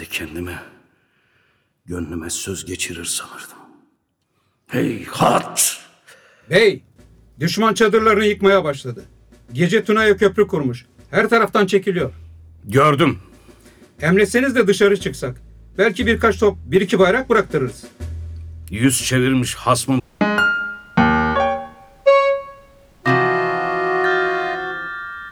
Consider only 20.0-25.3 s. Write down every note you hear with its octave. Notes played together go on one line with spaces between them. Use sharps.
G#3
F6
D#2
C#5 G5
C#5
C3 E3 F3 F4 F#4 D#5 D6 A#6
F6 G6 A6